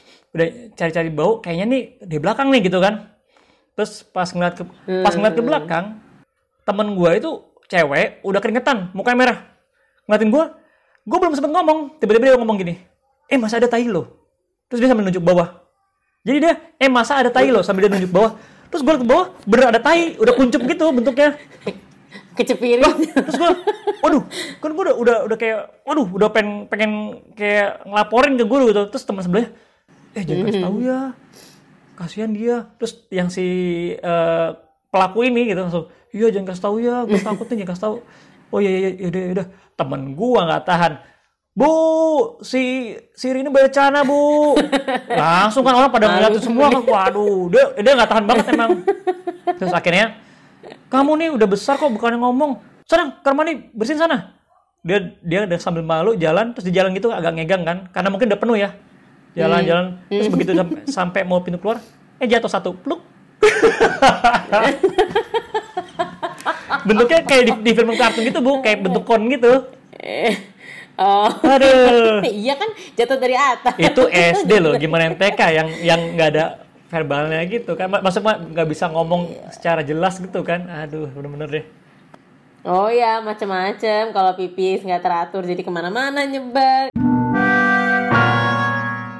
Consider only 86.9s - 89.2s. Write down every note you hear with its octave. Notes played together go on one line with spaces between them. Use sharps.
B2 A#3 B3 D4
G3 G4 B4 F5 F#5
A#2 C#5 C#6 F6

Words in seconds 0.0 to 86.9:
Udah cari-cari bau, kayaknya nih di belakang nih gitu kan. Terus pas ngeliat ke, pas ngeliat ke belakang, temen gua itu cewek, udah keringetan, mukanya merah. Ngeliatin gua, gua belum sempet ngomong, tiba-tiba dia ngomong gini, eh masa ada tai lo? Terus dia sambil nunjuk bawah. Jadi dia, eh masa ada tai lo? Sambil dia nunjuk bawah. Terus gue ke bawah, bener ada tai, udah kuncup gitu bentuknya. Kecepirit. Terus gue, waduh, kan gue udah, udah, udah kayak, waduh, udah pengen, pengen kayak ngelaporin ke guru gitu. Terus teman sebelahnya, eh jangan kasih tahu ya, kasihan dia. Terus yang si eh, pelaku ini gitu langsung, iya jangan kasih tahu ya, gue takut nih jangan kasih tahu. Oh iya iya iya udah udah, temen gue nggak tahan. Bu, si si Rini berencana bu. Langsung kan orang pada ngeliatin semua kan, waduh, dia dia nggak tahan banget emang. Terus akhirnya, kamu nih udah besar kok bukannya ngomong. Sana, rumah nih, bersihin sana. Dia dia udah sambil malu jalan, terus di jalan gitu agak ngegang kan, karena mungkin udah penuh ya. Jalan-jalan, terus begitu sampai, sampai mau pintu keluar, eh jatuh satu, pluk. Bentuknya kayak di, di film kartun gitu bu, kayak bentuk kon gitu. oh. Aduh. iya kan jatuh dari atas. itu SD loh gimana yang TK yang yang nggak ada verbalnya gitu kan Mak- maksudnya nggak bisa ngomong secara jelas gitu kan aduh bener-bener deh Oh ya macam-macam. Kalau pipis nggak teratur jadi ke mana-mana nyebar.